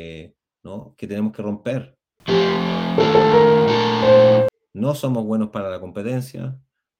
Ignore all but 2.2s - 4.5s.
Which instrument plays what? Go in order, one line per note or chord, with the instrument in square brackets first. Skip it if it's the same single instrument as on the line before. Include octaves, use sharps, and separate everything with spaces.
[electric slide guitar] F3 A3 C4 [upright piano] G4
[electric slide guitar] D#3 A3 D4 F4 [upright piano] A4
[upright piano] A4
A#4
[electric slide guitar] A#2 A3 D4 A4
[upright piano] C5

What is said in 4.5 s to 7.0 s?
No somos buenos para la competencia,